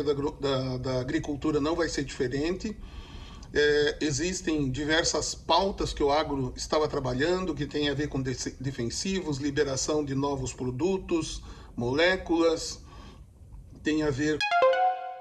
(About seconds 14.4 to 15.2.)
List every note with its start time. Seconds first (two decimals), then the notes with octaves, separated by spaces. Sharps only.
14.41 G#5
14.51 F5
14.62 C5
14.73 F#5